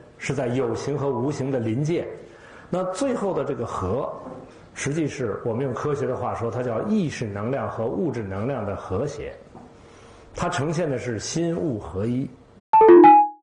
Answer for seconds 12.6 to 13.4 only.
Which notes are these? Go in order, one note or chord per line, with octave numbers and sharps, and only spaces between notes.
A5
A4
F4
D#4
G#5